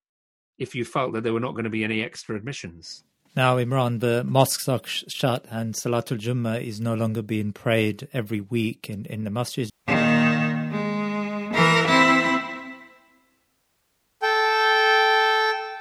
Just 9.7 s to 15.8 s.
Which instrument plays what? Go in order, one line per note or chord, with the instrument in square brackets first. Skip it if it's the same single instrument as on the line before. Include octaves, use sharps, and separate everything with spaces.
[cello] A#2 D#3
G#3
E3 A#4
C4 E4
[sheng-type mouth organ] A4 G5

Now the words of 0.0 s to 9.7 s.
if you felt that there were not going to be any extra admissions? Now, Imran, the mosques are shut and Salatul Jummah is no longer being prayed every week in, in the masjid.